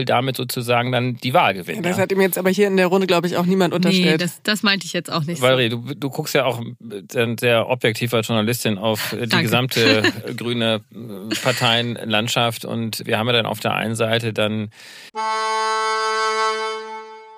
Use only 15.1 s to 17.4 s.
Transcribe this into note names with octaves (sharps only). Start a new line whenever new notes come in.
A3 A4